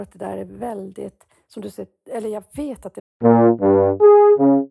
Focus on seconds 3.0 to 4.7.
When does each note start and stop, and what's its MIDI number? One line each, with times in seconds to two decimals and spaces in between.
3.22 3.49 46
3.61 3.91 43
4.01 4.33 68
4.38 4.58 49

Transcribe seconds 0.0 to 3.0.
att det där är väldigt, som du säger, eller jag vet att det